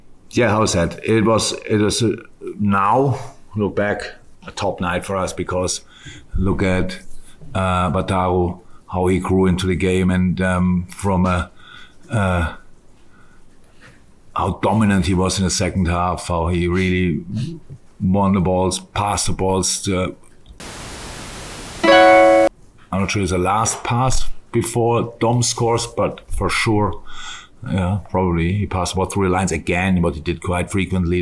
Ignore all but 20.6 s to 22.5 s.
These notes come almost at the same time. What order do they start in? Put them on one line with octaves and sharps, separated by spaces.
E4 C#5 F#5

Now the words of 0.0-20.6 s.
yeah, how's that? It was it was uh, now look back a top night for us because look at uh, Wataru, how he grew into the game and um, from a, uh, how dominant he was in the second half, how he really won the balls, passed the balls. To,